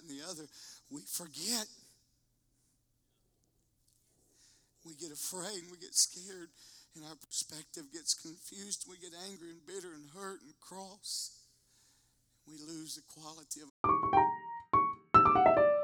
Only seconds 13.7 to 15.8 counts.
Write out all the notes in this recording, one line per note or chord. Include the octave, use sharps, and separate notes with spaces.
D6
C#6
C#6
G5
A#5
C#6
E6
D6
F#5
E5
D5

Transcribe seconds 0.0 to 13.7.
and the other, we forget. We get afraid and we get scared and our perspective gets confused. We get angry and bitter and hurt and cross. We lose the quality of